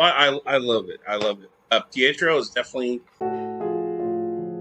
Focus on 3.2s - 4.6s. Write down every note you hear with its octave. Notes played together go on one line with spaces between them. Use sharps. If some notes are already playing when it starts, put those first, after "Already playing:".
A2 F#4 A4
F3 F4 G#4
A2 F4
F3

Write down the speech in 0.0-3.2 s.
I I, I love it. I love it. uh, Pietro is definitely